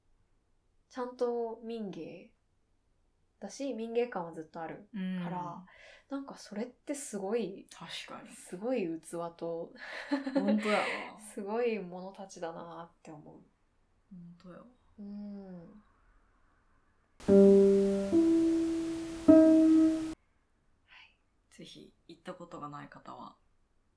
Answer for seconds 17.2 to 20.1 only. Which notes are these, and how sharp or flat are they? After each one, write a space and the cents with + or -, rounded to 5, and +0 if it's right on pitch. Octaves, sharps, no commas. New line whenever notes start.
G3 +10
E4 -5
D#4 +40